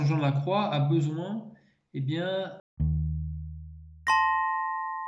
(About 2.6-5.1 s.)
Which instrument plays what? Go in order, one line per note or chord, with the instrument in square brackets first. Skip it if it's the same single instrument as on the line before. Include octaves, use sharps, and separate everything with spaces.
[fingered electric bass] D#2
[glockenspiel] A5 C6 A#6